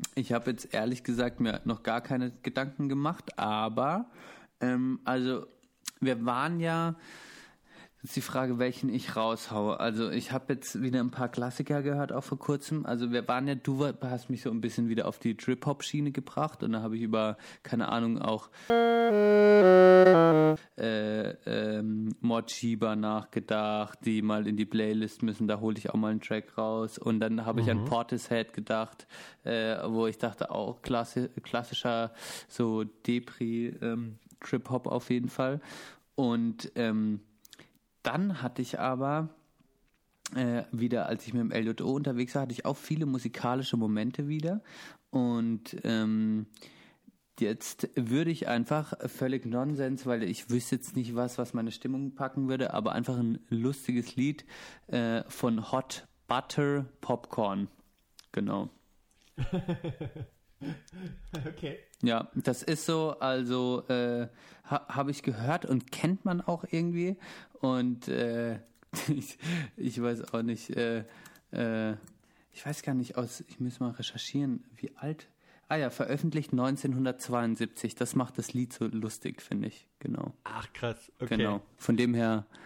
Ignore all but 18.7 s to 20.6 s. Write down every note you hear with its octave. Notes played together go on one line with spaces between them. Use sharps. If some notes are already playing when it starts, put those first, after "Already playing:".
Already playing: A#3
G#3
F#3
F#3
E3
D#3